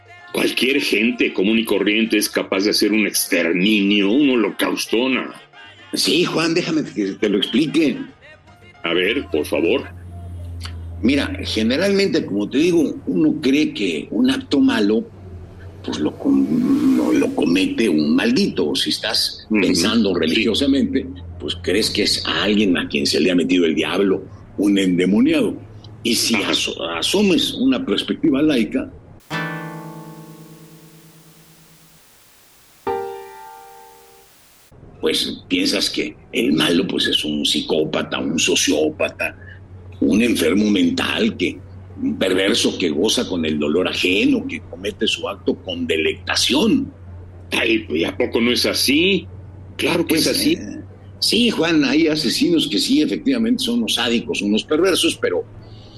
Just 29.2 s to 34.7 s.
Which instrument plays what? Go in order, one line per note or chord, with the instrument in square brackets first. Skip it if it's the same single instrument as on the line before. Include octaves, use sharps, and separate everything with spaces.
[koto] D#3 E3 A3 D4
[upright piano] G4 A#4 G5 A5